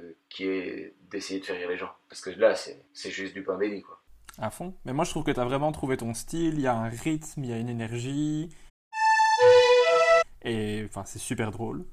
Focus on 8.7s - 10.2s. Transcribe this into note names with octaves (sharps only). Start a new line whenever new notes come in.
A5
B4
E5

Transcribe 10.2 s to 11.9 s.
Et enfin, c'est super drôle.